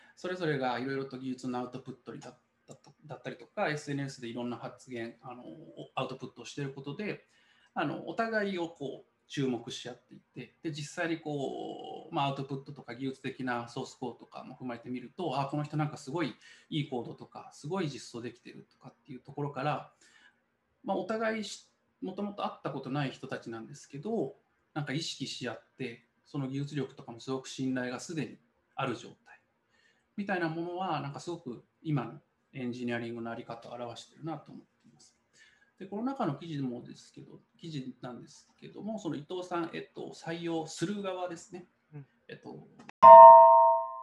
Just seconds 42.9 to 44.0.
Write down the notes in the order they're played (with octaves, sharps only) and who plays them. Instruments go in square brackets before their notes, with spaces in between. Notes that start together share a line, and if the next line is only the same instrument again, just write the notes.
[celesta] E5 A#5 C6